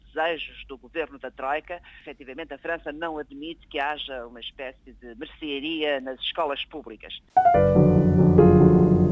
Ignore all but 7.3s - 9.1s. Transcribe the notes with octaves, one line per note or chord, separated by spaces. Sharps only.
F#5
F5
F#1 B4 D5
F2 D3 F#3
F#1
F2 D3 F#3
F#1 F4 G#4
F2 D3 F#3
F#1